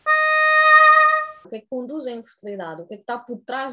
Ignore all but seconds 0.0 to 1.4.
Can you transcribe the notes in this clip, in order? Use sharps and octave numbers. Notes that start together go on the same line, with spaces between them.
D#5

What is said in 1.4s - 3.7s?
o que é que conduz à infertilidade, o que é que está por trás